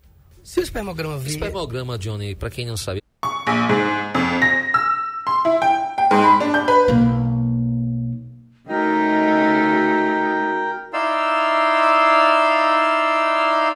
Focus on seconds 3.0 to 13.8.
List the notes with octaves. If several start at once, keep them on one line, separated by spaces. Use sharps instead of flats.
C#6
A#1
G#2
F2
A#6
E6
C6
E4
G5
G5
G#2
B5
D4
G6
B4
B1 A#3
C#3 A3 D#4 F#4 A#4 D#5 G5
D#4 E4 D5 F5 C6 E6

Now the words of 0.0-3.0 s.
Se o espermograma vir... Espermograma, Johnny, para quem não sabe,